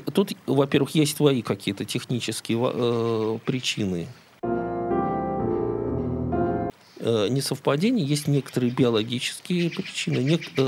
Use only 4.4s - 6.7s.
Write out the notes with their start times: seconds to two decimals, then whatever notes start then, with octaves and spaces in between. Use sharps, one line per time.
4.43 C2 A#2 F3 A#3 F4
4.90 D2 C3 E3 G3 C4 G4
5.38 A#1 A#2 A3 C4
5.85 E1 E2 C3
6.32 A#1 A2 F3 C4 F4